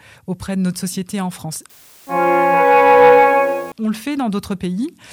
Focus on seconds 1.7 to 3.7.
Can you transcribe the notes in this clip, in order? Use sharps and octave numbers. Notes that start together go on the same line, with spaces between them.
F3 C#4 F4
B4
F2 C#5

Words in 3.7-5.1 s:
On le fait dans d'autres pays,